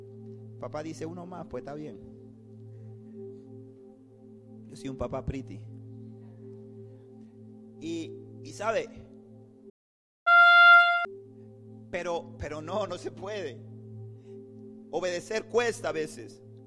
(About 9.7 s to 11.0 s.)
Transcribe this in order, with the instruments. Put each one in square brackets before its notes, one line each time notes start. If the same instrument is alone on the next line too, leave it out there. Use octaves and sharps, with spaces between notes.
[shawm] F5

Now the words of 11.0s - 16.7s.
pero, pero no, no se puede. Obedecer cuesta a veces.